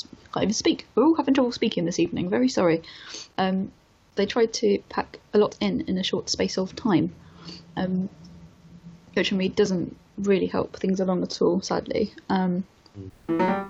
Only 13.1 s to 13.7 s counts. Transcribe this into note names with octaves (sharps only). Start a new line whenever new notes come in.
E3
F#3
G3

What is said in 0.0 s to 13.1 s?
can't even speak. We're all having trouble speaking this evening. Very sorry. Um, they tried to pack a lot in in a short space of time, um, which for me doesn't really help things along at all. Sadly. Um,